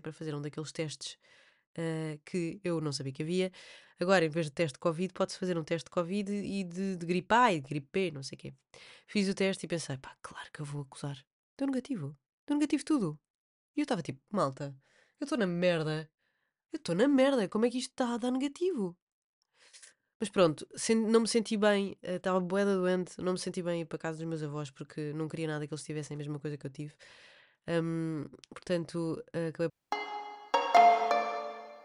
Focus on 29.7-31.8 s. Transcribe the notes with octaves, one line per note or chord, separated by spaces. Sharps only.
G#4
C#5 A#5
A3 F5
D5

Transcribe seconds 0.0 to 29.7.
para fazer um daqueles testes uh, que eu não sabia que havia. Agora, em vez de teste de Covid, pode-se fazer um teste de Covid e de, de gripe A e de gripe B, não sei o quê. Fiz o teste e pensei, pá, claro que eu vou acusar. Deu negativo. Deu negativo tudo. E eu estava tipo, malta, eu estou na merda. Eu estou na merda. Como é que isto está a dar negativo? Mas pronto, não me senti bem, eh, estava boeda doente, não me senti bem ir para casa dos meus avós porque não queria nada que eles tivessem a mesma coisa que eu tive. Um, portanto, acabei